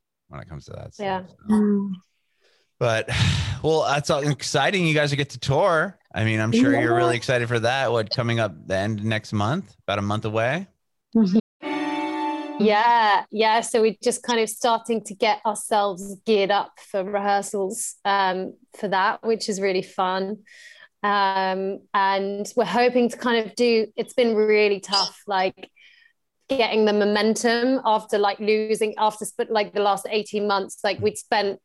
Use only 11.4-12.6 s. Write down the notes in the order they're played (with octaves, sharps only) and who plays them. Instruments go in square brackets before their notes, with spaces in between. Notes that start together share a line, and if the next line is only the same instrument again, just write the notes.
[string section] D4 A5 [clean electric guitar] D#4 F#4 D5